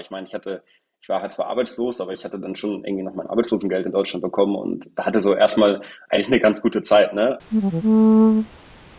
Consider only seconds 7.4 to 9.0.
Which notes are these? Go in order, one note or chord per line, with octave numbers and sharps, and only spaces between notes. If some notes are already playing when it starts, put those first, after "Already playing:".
A3
G3
E3
A3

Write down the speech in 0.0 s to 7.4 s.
Ich meine, ich hatte, ich war halt zwar arbeitslos, aber ich hatte dann schon irgendwie noch mein Arbeitslosengeld in Deutschland bekommen und hatte so erstmal eigentlich eine ganz gute Zeit, ne?